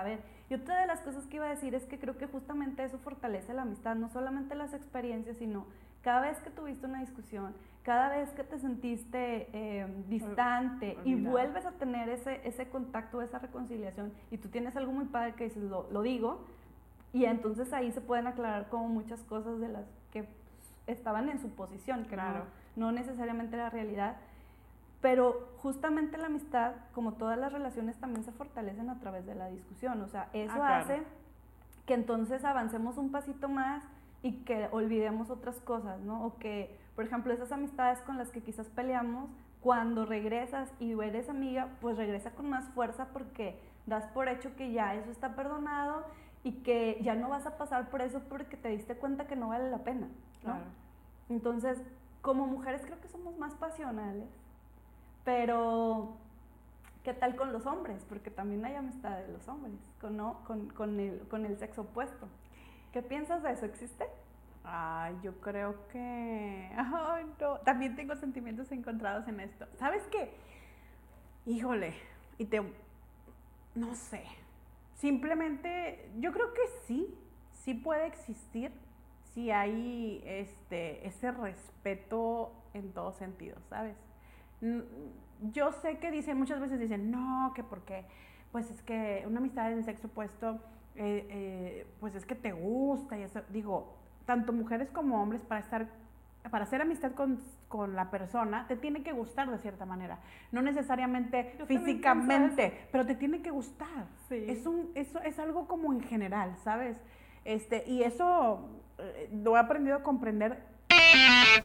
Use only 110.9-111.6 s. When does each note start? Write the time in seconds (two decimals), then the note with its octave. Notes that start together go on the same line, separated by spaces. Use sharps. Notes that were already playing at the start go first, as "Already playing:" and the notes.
110.91 F4
110.99 E4
111.14 C4
111.29 B3
111.43 A3